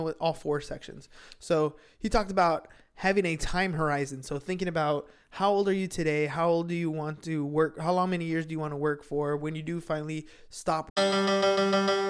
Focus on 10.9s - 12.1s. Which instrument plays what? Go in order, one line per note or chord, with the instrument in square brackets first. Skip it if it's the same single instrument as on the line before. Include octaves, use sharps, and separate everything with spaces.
[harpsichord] G3 D4
G3
G3
G3
G3
G3
G3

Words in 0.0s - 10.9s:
what? All four sections. So he talked about having a time horizon. So thinking about how old are you today? How old do you want to work? How long many years do you want to work for? When you do finally stop